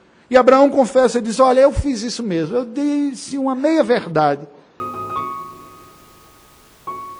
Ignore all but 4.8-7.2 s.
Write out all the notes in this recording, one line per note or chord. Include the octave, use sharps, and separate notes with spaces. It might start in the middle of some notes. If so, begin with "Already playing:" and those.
Already playing: C#6 D#6
D#6
D#6
C#6
C#6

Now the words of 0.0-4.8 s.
E Abraão confessa e diz: Olha, eu fiz isso mesmo, eu disse uma meia verdade,